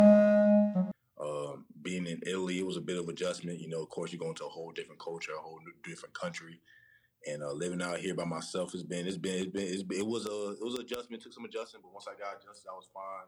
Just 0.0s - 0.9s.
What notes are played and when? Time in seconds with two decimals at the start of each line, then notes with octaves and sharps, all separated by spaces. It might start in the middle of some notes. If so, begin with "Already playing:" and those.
Already playing: G#3
0.75 F#3